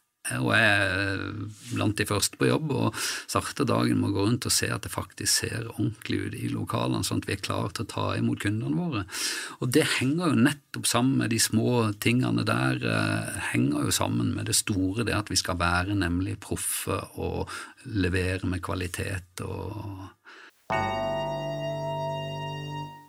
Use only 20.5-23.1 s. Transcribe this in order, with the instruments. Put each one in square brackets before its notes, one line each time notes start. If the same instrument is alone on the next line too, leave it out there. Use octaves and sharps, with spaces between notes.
[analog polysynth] G1 A#5 [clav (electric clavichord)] A2 F#4 [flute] E5